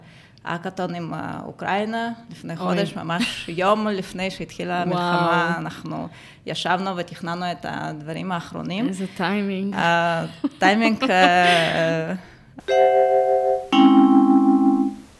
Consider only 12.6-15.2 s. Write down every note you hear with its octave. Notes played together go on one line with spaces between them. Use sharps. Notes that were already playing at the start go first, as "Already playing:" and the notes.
G4 C5 E5 F#5
G#3 C4 C#4 E4 G5